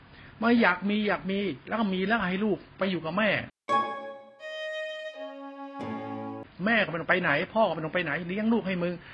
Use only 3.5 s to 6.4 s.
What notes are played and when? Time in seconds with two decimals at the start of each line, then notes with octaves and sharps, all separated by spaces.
3.69 C#5 G#5
4.40 D#5
5.16 C#4
5.81 A2